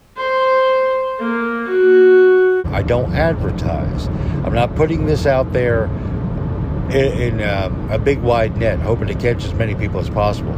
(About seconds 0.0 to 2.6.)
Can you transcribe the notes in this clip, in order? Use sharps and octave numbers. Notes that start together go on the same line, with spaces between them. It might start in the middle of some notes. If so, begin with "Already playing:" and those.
C5
A#3
F#4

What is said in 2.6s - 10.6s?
I don't advertise. I'm not putting this out there in, in uh, a big wide net, hoping to catch as many people as possible.